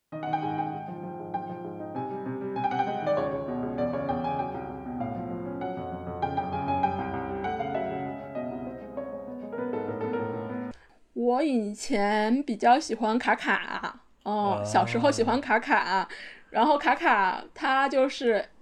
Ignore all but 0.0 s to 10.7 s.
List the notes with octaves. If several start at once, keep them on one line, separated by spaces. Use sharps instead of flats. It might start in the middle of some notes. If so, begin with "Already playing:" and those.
D#3 D#5
D#3 F#5
G5
G#2 G#5
G#2 G5
G#2
F3
F3
G#2
F3 G5
F3
G#2
D#4
C3 G#5
G3
C3
G3
C3 G#5
G5
C3 F#5
G5
G#3
D#3 D5
C#2 C#5
C#2
B2
C#2
E2 D5
C#3 C#5
E2 G5
C#3 G#5
F#3 G5
C2
C2
B2
A2 F5
F3
F3
C#4
F#3 F#5
F2
F2
F2
C#3 G5
F#2 G5
C#3 G#5
F#2 G#5
G3 G5
C2
C2
G3
A3 F#5
C#3 F5
F#3 E5
C#3
G#3
C#4
B2 D#5
C2
C4
G#3
C4 C#5
G#3
B3
G#3
A#4
B3 B4
G#2 A4
A2 A#4
B3 A4
A#4
A2
A2
B3